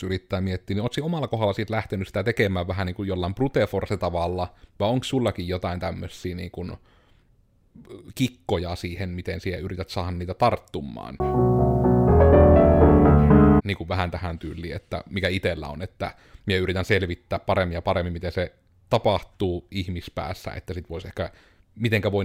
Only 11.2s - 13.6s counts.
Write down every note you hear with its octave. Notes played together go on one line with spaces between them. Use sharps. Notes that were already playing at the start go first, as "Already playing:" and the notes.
Already playing: C#2 F#4
B2 F#3
C#2
B2 F#3
E1 G#4
C#5
D2 D3 F#3 D5
E1 E5
D2 D3 F#3
D2
D3 G#3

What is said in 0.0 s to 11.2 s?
yrittää miettiä, niin ootko omalla kohdalla siitä lähtenyt sitä tekemään vähän niin kuin jollain brute force tavalla, vai onko sullakin jotain tämmöisiä niin kuin kikkoja siihen, miten siihen yrität saada niitä tarttumaan,